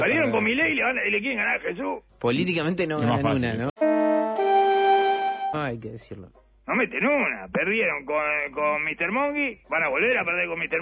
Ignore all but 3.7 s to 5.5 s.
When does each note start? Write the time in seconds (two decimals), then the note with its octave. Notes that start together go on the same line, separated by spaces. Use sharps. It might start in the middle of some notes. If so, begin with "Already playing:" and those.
3.81 A3 D#4
4.38 G4 G5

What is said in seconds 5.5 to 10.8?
¿no? Hay que decirlo. No meten una. Perdieron con, con Mr. Monkey. Van a volver a perder con Mr.